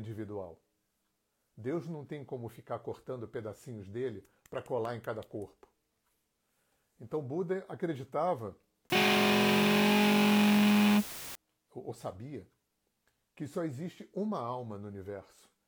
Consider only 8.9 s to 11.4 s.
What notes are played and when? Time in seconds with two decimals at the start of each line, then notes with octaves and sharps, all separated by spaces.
8.93 G#3 F#4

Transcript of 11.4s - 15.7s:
ou sabia, que só existe uma alma no universo,